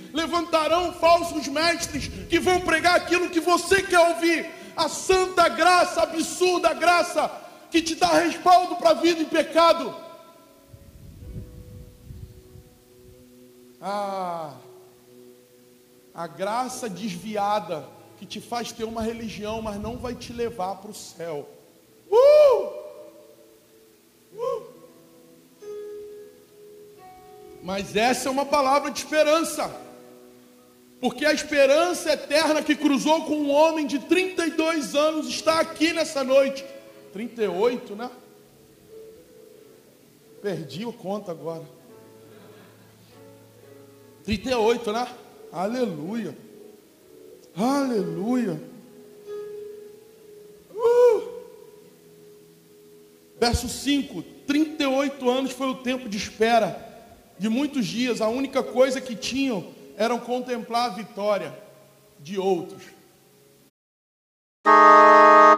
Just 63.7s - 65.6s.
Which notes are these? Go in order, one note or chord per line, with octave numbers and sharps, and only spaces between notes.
A3 D#4 G#4 D#5